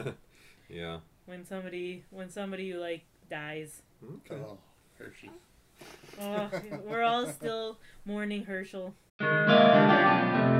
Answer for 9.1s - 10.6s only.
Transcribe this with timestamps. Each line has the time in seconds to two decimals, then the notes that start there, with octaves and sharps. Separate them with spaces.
9.20 D#3 G#3
9.47 G#3 A#3 E4 D#5 F5
9.72 D3 E3 G3 D4
9.89 C#4 D4 F4 G4
10.05 B1 F3 B3
10.34 F2 C3 A3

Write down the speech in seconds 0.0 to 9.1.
yeah. When somebody when somebody like dies. Okay. Oh, Hershey. Oh, we're all still mourning Herschel